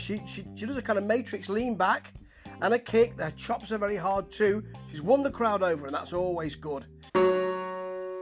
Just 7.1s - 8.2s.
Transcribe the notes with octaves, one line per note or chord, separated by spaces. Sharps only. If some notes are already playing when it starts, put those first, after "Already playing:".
F#3 C#5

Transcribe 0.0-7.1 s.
She, she, she does a kind of matrix lean back and a kick. Their chops are very hard too. She's won the crowd over, and that's always good.